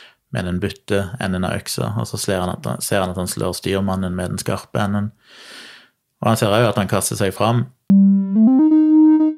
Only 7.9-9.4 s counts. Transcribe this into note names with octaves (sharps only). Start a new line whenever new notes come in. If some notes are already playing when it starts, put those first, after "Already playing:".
Already playing: G3
A3
C4
D#4
D#4
D#4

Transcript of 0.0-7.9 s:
med den butte enden av øksa, og så ser han at han, ser han, at han slår styrmannen med den skarpe enden. Og han ser òg at han kaster seg fram,